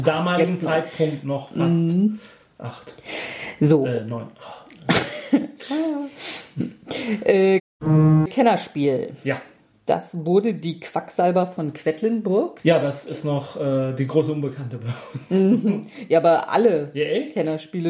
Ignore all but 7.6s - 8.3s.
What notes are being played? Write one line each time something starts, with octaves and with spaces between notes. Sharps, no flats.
D#3